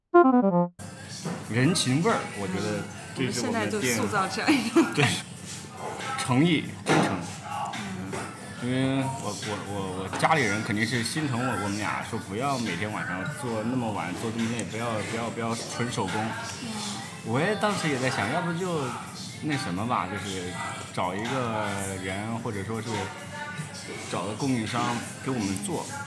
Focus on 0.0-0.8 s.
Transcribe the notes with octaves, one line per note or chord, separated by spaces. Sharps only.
F4
C4
B3
G3
F3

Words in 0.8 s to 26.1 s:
人情味儿。我觉得我这是我们现在就塑造这样一种对诚意真诚。因为我我我我家里人肯定是心疼我，我们俩说不要每天晚上做那么晚，做这么累，不要不要不要纯手工。我也当时也在想，要不就那什么吧，就是找一个人，或者说是找个供应商给我们做，